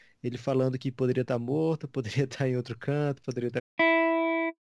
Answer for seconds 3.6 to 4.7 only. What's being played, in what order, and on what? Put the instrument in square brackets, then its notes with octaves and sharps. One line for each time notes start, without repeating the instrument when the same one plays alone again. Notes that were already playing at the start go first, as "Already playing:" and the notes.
[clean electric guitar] E4